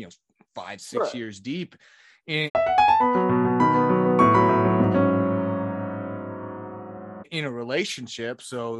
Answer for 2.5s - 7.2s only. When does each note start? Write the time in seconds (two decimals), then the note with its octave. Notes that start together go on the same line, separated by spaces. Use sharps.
2.55 E5
2.66 F#5
2.78 G#5
2.88 A5
3.00 B3 B5
3.15 F#3
3.29 B2
3.45 B2
3.60 D#3 B5
3.75 B3
3.89 F#3
4.05 B3
4.19 A2 C#6
4.34 F#3 B5
4.49 A2
4.65 F#3
4.80 G#2
4.94 C#4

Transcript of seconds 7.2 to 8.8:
in a relationship. So